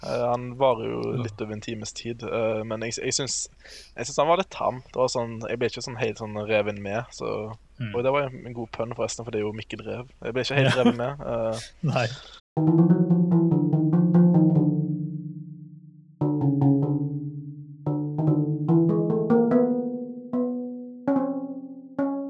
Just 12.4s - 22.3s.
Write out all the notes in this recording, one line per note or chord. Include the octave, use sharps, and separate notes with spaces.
D#3
E3
F3
F#3
F3
E3
D3
D#3
F3
F3
D#3
D#3
D3
D3
C#3
C#3
D3
D3
D#3
D3
E3
G#3
A3
A#3
B3
B3
C#4
C4
C#4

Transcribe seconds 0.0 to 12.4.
Uh, han varer jo litt over en times tid. Uh, men jeg, jeg syns jeg syns han var litt tam. Det var sånn, jeg ble ikke sånn helt sånn reven med. Så, Mm. Og det var en god pønn, forresten, for det er jo Mikkel Rev. Jeg ble ikke helt reven med. Uh, Nei.